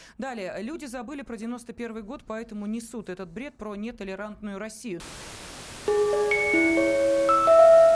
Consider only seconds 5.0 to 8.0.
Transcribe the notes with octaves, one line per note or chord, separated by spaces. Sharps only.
G#4
D5
C#7
E4
C#5
E6
E5
F5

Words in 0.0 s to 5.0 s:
Далее. Люди забыли про 91 год, поэтому несут этот бред про нетолерантную Россию.